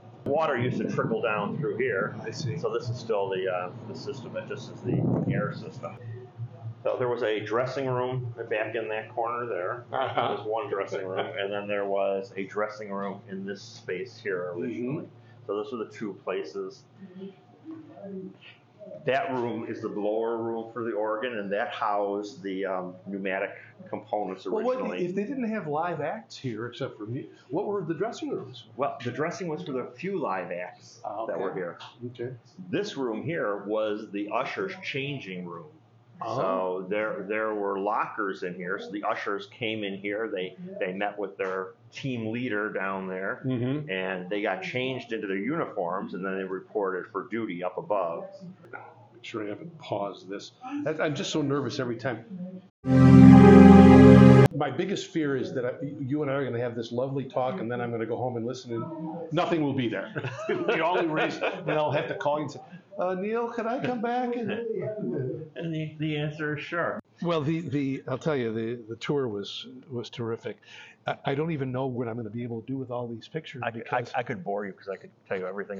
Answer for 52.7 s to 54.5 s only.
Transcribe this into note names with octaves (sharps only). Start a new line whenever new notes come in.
F2 C3 G3 C4 G4
G#4
G4
G4